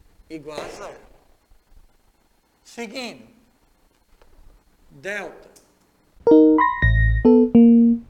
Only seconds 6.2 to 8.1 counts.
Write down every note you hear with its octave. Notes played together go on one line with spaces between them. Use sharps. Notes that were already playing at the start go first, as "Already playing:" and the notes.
D#4 A#4
B5 C6 A#6
A1 A#6
B3 A4
A#3